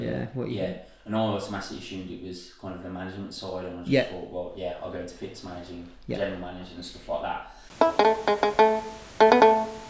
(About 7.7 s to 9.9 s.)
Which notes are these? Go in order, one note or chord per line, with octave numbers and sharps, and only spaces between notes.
E4
G#3
A3
G#3
G#3
A3
A3
B3
A3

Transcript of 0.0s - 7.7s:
Yeah, what you- yeah. And I automatically assumed it was kind of the management side, and I just Yeah. thought, well, yeah, I'll go into fitness managing, Yeah. general managing, and stuff like that.